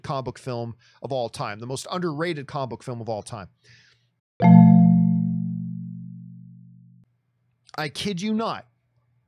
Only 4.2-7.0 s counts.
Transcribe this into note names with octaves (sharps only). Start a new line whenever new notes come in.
B2 F3 A3